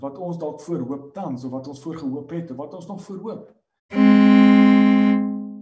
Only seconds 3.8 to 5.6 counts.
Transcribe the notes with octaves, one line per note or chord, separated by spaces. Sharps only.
G#3 C4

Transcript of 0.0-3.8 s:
wat ons dalk voor hoop tans of wat ons voor gehoop het of wat ons nog voor hoop,